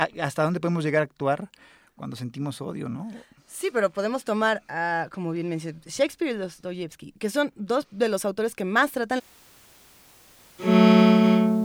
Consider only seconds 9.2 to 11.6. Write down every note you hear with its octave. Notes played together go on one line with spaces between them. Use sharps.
F#3 A3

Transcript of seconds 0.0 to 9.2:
hasta dónde podemos llegar a actuar cuando sentimos odio, ¿no? Sí, pero podemos tomar, como bien mencioné, Shakespeare y Dostoyevsky, que son dos de los autores que más tratan